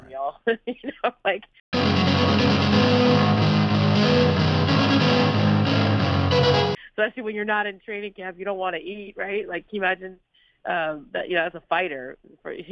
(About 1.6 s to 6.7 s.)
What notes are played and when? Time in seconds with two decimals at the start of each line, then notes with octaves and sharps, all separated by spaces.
1.74 F#2 B3
1.78 C#3
1.85 G#3
1.96 F#3
2.07 F#2 C#3 C#4
2.18 B3
2.29 G#3
2.39 C#3 B3
2.43 F#2
2.50 G#3
2.61 G#3
2.72 G#2 D#3 B3
3.05 G#2 D#3
3.37 G#2 D#3
3.70 G#2 D#3
3.95 G#3
4.03 F#2 D#3 B3
4.36 F#2 D#3
4.68 G#2 D#3 C#4
4.79 C#4
4.90 C#4
5.01 G#2 D#3 B3
5.34 G#2 D#3
5.66 G#2 D#3 C#4
5.99 F#2 C#3
6.32 F#2 C#3 B4
6.43 B4
6.54 G#4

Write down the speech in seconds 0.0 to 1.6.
And we all, you know, like